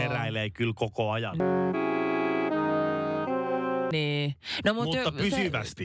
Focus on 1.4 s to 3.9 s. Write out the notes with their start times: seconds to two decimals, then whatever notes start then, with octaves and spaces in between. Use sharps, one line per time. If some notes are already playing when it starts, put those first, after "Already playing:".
Already playing: F#2 C#3 F#3
1.72 C3 F#3 C#4 E4 G#4
2.50 F#2 D#3 G#3 D#4
3.26 C3 F#3 C4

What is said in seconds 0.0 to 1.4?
heräilee kyllä koko ajan.